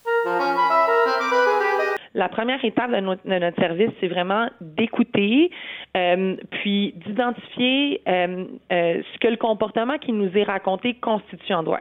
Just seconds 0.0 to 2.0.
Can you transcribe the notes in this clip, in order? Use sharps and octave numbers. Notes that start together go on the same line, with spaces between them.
A#4
F3
C#4
B5
E5
A#4
C4
D6
B4
G#4
G4
D#5